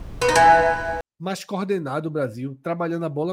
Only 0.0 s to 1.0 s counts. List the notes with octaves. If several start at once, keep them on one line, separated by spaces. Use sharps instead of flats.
B3
D#4
E3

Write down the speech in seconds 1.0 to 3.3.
Mais coordenado o Brasil, trabalhando a bola